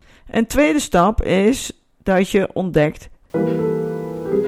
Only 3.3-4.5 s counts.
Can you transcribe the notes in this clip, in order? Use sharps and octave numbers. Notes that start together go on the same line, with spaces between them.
E3 G3 A#3 B4
A4
G4
G3 C4 G#4